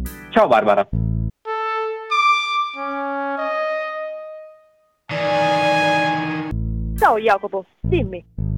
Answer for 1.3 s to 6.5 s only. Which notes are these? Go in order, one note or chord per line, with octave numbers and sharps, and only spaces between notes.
A4
D6
C#4
D#5
D#3 E3 D5 G#5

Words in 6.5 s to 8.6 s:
Ciao Jacopo, dimmi.